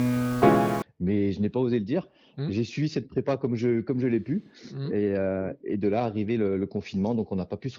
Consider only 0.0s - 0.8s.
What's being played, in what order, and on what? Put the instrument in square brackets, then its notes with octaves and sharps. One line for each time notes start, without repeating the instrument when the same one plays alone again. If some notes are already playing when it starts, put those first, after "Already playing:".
Already playing: [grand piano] B2
[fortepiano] C#3 E3 G#3 C#4 F4